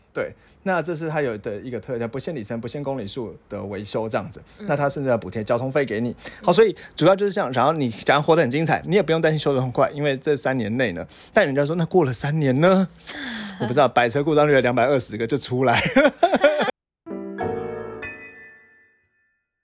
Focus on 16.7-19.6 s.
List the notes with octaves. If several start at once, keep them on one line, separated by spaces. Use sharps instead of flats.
G3 E4
A1 A#3 F#4 A4 A#4 G#6
A6 B6 D#7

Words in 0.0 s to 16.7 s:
对。那这是它有的一个特点不限里程、不限公里数的维修这样子，那它甚至要补贴交通费给你。好，所以主要就是这样。然后你想要活得很精彩，你也不用担心修得很快，因为这三年内呢，但人家说那过了三年呢，我不知道， 百车故障率两百二十个就出来。